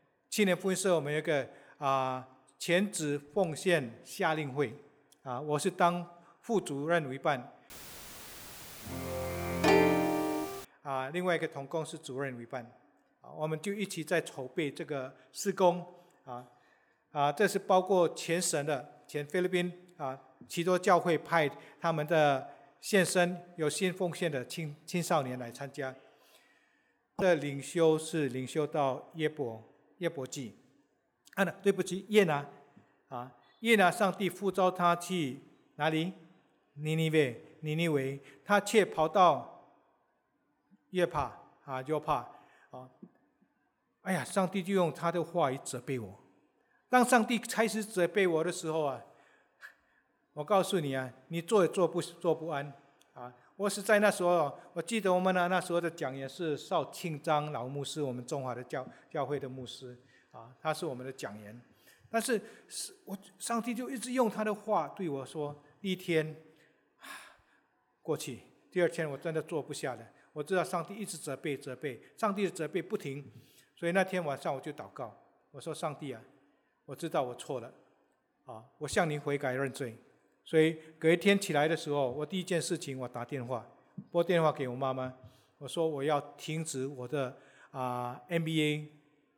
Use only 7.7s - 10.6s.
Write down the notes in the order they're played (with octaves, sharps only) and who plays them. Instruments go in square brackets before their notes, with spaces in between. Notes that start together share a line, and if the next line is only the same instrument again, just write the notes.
[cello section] F2 C3 F3
[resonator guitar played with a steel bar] D4 A4 [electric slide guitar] D#4 [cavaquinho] F4 G4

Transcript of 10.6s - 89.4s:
啊，另外一个同工是主任为办，啊，我们就一起在筹备这个施工，啊，啊，这是包括全省的全菲律宾啊许多教会派他们的。献身有新奉献的青青少年来参加，的领袖是领袖到耶伯耶伯记，啊，对不起，耶拿啊，耶拿上帝呼召他去哪里？尼尼微，尼尼微，他却跑到越怕啊，约帕啊，哎呀，上帝就用他的话语责备我。当上帝开始责备我的时候啊。我告诉你啊，你坐也坐不坐不安啊！我是在那时候，我记得我们那那时候的讲员是邵庆章老牧师，我们中华的教教会的牧师啊，他是我们的讲员。但是是我上帝就一直用他的话对我说：一天过去，第二天我真的坐不下了。我知道上帝一直责备责备，上帝的责备不停，所以那天晚上我就祷告，我说：上帝啊，我知道我错了啊，我向您悔改认罪。所以隔一天起来的时候，我第一件事情，我打电话，拨电话给我妈妈，我说我要停止我的 啊 MBA